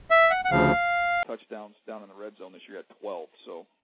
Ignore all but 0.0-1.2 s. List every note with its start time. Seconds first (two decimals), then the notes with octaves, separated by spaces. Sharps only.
0.11 E5
0.31 F#5
0.45 F#5
0.51 D2 C#3 F3 F5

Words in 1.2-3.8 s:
touchdowns down in the red zone this year at 12. So